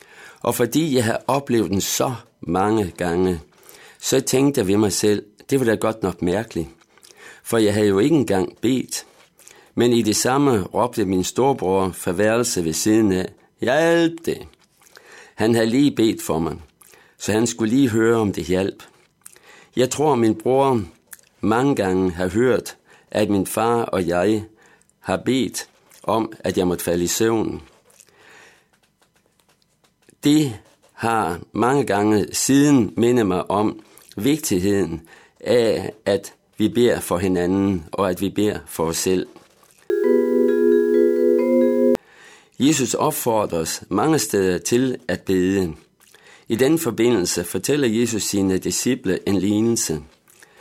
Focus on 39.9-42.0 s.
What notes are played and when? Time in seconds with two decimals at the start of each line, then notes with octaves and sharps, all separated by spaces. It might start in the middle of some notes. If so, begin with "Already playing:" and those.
Already playing: F4 G4 G#4
40.04 B3 B4
40.48 F4 G#4
40.72 G#4
40.94 F4 B4
41.16 B4
41.39 B3 C5
41.61 G#4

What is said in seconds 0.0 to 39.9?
Og fordi jeg har oplevet den så mange gange, så tænkte jeg ved mig selv, det var da godt nok mærkeligt. For jeg havde jo ikke engang bedt. Men i det samme råbte min storebror fra værelse ved siden af, hjælp det. Han havde lige bedt for mig så han skulle lige høre, om det hjalp. Jeg tror, min bror mange gange har hørt, at min far og jeg har bedt om, at jeg måtte falde i søvn. Det har mange gange siden mindet mig om vigtigheden af, at vi beder for hinanden, og at vi beder for os selv.